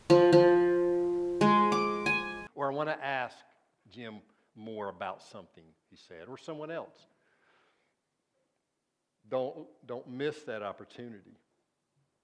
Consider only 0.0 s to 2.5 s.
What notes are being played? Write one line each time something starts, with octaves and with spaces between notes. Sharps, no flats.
F3
F3
G#3
D6
G#5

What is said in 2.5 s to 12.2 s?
Or I want to ask Jim more about something he said, or someone else. Don't, don't miss that opportunity.